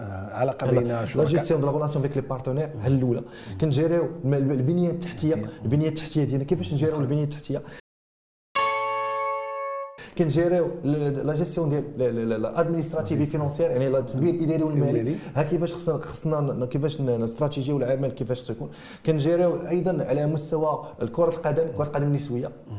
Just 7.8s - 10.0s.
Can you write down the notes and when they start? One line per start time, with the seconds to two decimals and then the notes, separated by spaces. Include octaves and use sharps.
8.56 A4 C#5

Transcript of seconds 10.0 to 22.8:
كنجيريو la gestion ديال ال administrative financière يعني التدبير الاداري والمالي ها كيفاش خصنا خصنا كيفاش الاستراتيجيه والعمل كيفاش تكون كنجيريو أيضا على مستوى كره القدم كره القدم النسويه